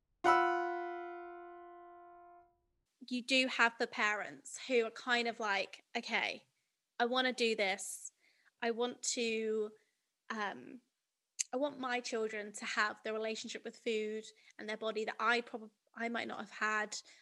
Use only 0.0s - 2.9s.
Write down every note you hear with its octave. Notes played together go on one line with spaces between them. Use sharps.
F4 F#5 B5 E6